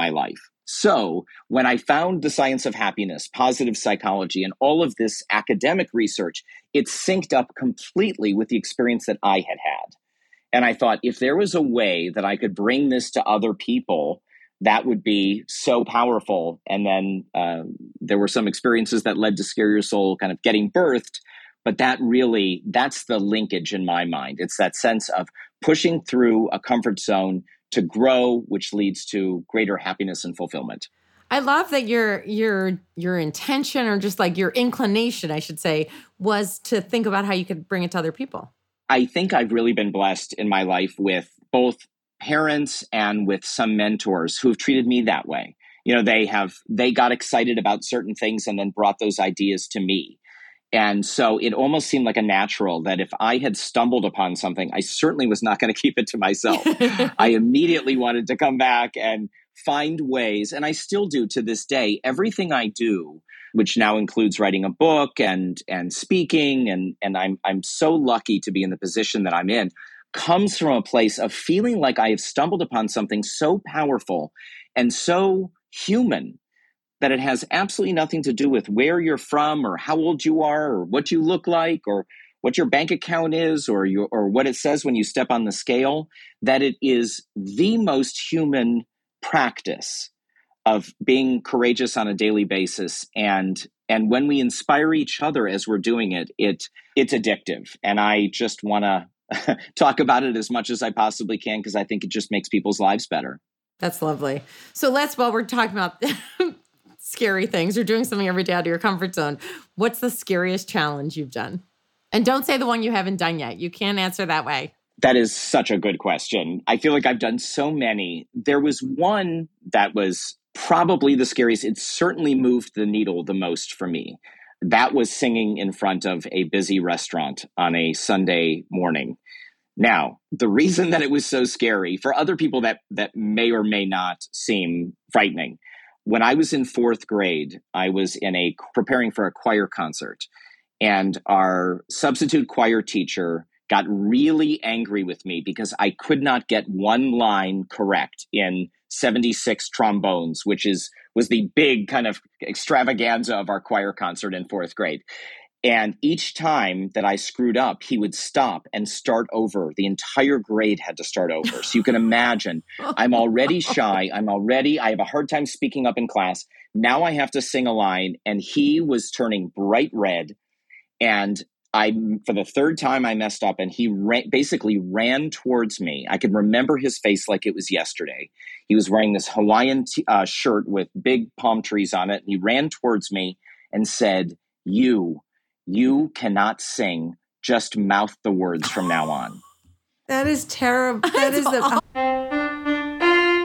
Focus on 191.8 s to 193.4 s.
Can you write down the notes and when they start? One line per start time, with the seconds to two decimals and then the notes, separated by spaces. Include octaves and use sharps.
191.95 C4
192.31 D4
192.66 D4
193.00 F4